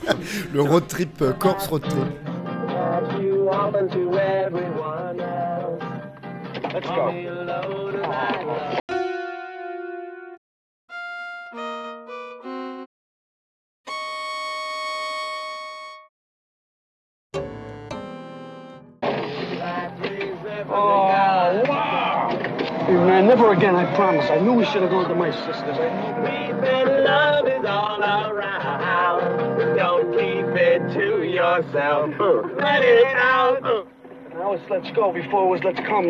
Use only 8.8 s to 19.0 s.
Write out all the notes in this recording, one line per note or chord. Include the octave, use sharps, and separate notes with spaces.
F4 F#4
F5
A#3 D#5
B4 D6
C4 F#4
D#5 C#6
A#1 A2 D3 C4 C#4 G4 B4 C#5
B2 E3 G3 G#3 C4 D4 D5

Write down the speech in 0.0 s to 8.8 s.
quoi. Le road trip, euh, corpse road trip. Let's go.